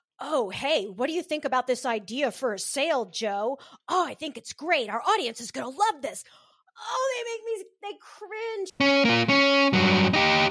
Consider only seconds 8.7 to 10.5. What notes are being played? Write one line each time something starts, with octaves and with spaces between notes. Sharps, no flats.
C#4
A#3 F4
C#4
G2 F#3
D#4 G4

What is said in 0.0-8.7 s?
Oh, hey, what do you think about this idea for a sale, Joe? Oh, I think it's great. Our audience is going to love this. Oh, they make me they cringe.